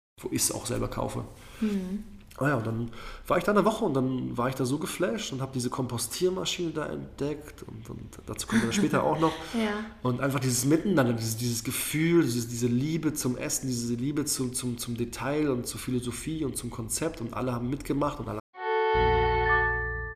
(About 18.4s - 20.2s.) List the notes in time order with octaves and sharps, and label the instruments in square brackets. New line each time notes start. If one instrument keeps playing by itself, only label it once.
[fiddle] F#4 A4
[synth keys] A#1 E2 B6
[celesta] D6 A6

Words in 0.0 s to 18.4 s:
wo ich es auch selber kaufe. Mhm. Ah ja, und dann war ich da eine Woche und dann war ich da so geflasht und habe diese Kompostiermaschine da entdeckt und, und dazu kommen wir später auch noch. Ja. Und einfach dieses Miteinander, dieses, dieses Gefühl, dieses, diese Liebe zum Essen, diese Liebe zum, zum, zum Detail und zur Philosophie und zum Konzept und alle haben mitgemacht und alle